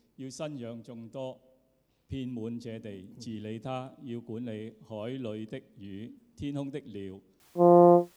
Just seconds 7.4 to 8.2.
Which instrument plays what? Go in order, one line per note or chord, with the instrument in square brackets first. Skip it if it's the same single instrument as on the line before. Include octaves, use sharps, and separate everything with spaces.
[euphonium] F3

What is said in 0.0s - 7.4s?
要生养众多，遍满这地，治理它，要管理海里的鱼、天空的鸟